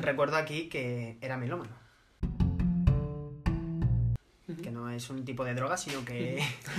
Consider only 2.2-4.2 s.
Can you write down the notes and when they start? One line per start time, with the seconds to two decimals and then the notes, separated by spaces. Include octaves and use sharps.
2.23 B3
2.40 F2
2.59 F3
2.87 D3
3.46 E3
3.82 A#1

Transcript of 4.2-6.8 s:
Que no es un tipo de droga, sino que,